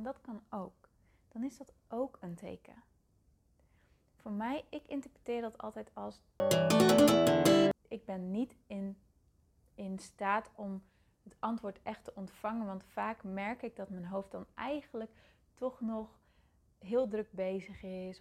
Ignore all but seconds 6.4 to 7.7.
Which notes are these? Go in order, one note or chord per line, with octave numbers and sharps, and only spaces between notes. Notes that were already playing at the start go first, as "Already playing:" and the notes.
Already playing: G2 C#5
E3
A3 D5
F#4
E2 E4
D4
E2 E4
D3
G3 E4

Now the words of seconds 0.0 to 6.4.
dat kan ook. Dan is dat ook een teken. Voor mij, ik interpreteer dat altijd als